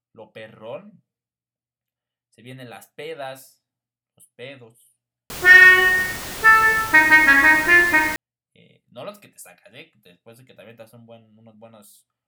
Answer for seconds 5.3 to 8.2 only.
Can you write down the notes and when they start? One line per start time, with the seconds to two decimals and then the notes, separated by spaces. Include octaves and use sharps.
5.45 F#4
6.44 A4
6.94 D#4
7.11 D#4
7.27 C#4
7.44 D#4
7.68 F4
7.93 D#4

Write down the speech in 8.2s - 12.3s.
Eh, no los que te sacas, ¿eh? Después de que también te hacen unos buenos